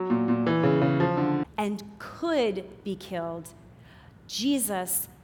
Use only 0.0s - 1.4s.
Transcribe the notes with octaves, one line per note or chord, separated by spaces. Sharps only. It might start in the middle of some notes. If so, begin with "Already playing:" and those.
Already playing: F#3
A#2
A#2
E3
C#3
C#3
F3
D3